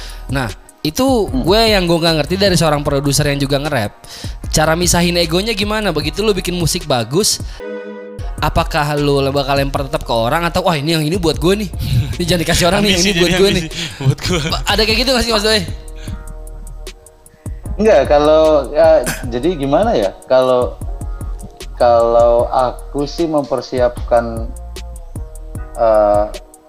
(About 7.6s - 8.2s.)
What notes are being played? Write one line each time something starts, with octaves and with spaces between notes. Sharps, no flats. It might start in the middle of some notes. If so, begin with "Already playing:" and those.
Already playing: G#3 D#4 B4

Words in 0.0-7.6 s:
Nah, itu gue yang gue nggak ngerti dari seorang produser yang juga nge-rap. Cara misahin egonya gimana? Begitu lu bikin musik bagus,